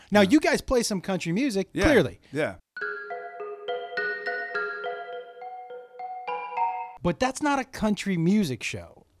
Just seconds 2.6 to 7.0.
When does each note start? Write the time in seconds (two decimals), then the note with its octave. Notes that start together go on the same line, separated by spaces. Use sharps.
2.77 F#6
2.81 G#4 F6 G#6
3.10 B4 F5
3.40 G#4
3.68 B4 F5
3.97 G#4 F#6 A#6
4.26 B4 F5 F#6 A#6
4.54 G#4 F6 G#6
4.84 B4 F5
5.13 B4
5.41 F#5
5.70 B4
5.99 F#5
6.28 B4 G#5 B5
6.57 F#5 A#5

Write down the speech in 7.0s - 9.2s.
but that's not a country music show.